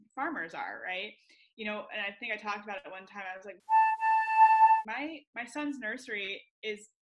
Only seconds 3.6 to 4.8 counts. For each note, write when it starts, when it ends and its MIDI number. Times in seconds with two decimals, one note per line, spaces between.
3.69 3.90 81
3.99 4.78 81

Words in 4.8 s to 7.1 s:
my my son's nursery is